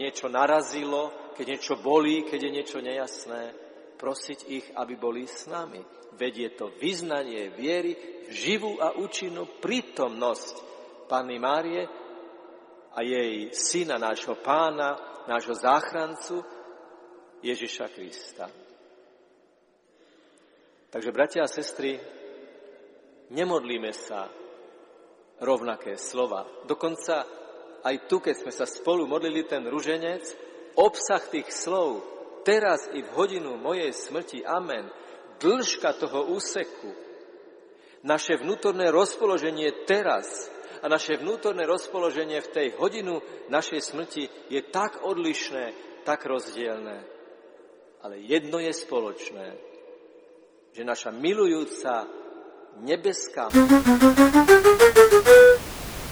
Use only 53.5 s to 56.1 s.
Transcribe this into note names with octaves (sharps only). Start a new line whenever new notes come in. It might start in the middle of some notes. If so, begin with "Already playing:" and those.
C4
C#4
B3
C4
C#4
D4
G4
G#4
A#4
A4
G#4
B4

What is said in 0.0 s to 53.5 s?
niečo narazilo, keď niečo bolí, keď je niečo nejasné, prosiť ich, aby boli s nami. Veď je to vyznanie viery v živú a účinnú prítomnosť Panny Márie a jej syna, nášho pána, nášho záchrancu, Ježiša Krista. Takže, bratia a sestry, nemodlíme sa rovnaké slova. Dokonca aj tu, keď sme sa spolu modlili ten ruženec, obsah tých slov, teraz i v hodinu mojej smrti, amen, dĺžka toho úseku, naše vnútorné rozpoloženie teraz a naše vnútorné rozpoloženie v tej hodinu našej smrti je tak odlišné, tak rozdielne. Ale jedno je spoločné, že naša milujúca nebeská